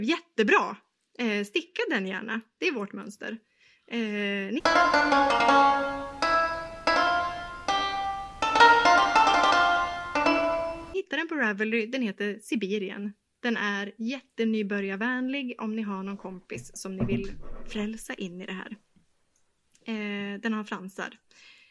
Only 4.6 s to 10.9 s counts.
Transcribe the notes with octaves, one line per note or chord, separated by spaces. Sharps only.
E4
F4
D4
C#4
A#3
A#3
C#4
E4
E4
F4
G4
A4
A4
A#4
F4
G4
A4
G4
F4
G4
F4
D4
E4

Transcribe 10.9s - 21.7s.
hittar den på Ravelry. Den heter Sibirien. Den är jättenybörjarvänlig om ni har någon kompis som ni vill frälsa in i det här. Eh, den har fransar.